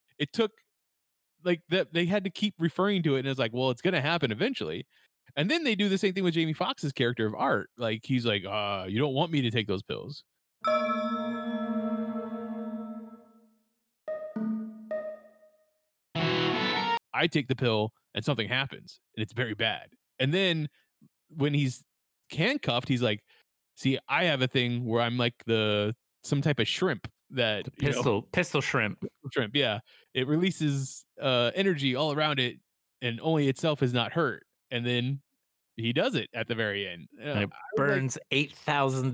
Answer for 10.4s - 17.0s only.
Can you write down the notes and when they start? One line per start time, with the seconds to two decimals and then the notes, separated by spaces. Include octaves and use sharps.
10.64 A3 A#3 D#5 E6
14.08 D#5
14.36 A3
14.91 D#5
16.16 E3 F#4
16.54 B3 A4
16.76 A#4